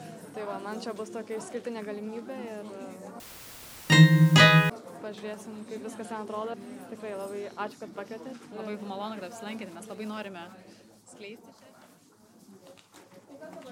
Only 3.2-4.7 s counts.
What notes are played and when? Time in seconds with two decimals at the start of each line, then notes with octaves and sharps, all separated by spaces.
3.90 D#3 E3 C5 A#5
4.36 G#4 B4 D#5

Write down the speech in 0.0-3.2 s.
Tai va, man čia bus tokia išskirtinė galimybė ir e,